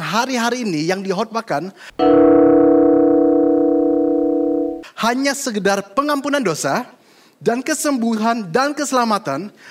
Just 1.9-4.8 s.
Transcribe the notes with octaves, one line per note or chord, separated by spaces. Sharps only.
D4 E4 A#4 B4 E5 F#5